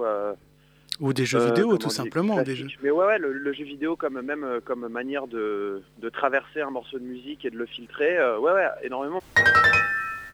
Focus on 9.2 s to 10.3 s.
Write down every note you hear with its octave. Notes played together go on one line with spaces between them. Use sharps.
A#6
G6
E6
A6
D#7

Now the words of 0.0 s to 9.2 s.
Euh, ou des jeux vidéo, euh, tout simplement. Des jeux. Mais ouais, ouais le, jeu vidéo comme même euh, comme manière de, traverser un morceau de musique et de le filtrer, ouais, ouais, énormément.